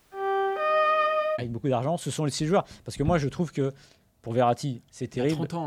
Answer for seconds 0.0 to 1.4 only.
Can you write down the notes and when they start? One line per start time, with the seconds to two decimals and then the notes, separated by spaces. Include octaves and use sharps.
0.15 G4
0.59 D#5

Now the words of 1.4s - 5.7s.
avec beaucoup d'argent, ce sont les six joueurs. Parce que moi, je trouve que pour Verratti, c'est Il a terrible. 30 ans.